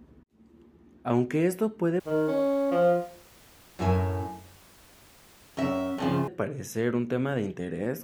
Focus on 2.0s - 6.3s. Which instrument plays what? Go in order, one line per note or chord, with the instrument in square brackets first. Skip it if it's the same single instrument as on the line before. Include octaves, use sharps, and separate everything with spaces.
[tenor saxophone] D#3
C#4
F3
[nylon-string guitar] F#2 A2 E4 A#4 E5 G#5
[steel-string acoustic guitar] F#2 E5
G2 C#3 F3